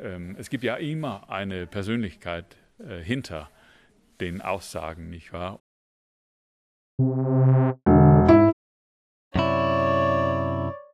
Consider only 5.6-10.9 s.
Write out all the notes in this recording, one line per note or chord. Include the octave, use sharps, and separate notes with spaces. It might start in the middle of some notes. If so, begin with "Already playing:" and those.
C3
E1 D3
G#2 E4
F#2 C3 E4 C#5 D5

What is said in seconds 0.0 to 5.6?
Ähm, es gibt ja immer eine Persönlichkeit hinter den Aussagen, nicht wahr?